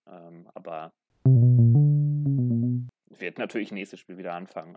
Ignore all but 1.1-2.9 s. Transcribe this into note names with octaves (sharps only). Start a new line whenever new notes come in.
C3
A#2
B2
A#2
D3
C#3
B2
A#2
B2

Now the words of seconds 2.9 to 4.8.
wird natürlich nächstes Spiel wieder anfangen.